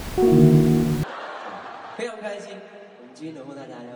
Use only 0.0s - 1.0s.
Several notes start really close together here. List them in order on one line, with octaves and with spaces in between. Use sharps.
F#4 A#3 E4 D#3 D3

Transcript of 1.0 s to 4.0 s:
非常开心，我们今天能够大家